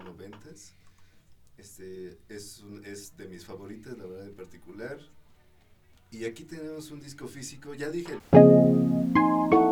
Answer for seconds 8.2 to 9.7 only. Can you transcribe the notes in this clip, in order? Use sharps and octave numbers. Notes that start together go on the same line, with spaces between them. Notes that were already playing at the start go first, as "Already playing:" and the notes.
C#3 F3 A#3 C4 G#4 D#5
D#4 G#5 C6
E4 A4 F#5 C#6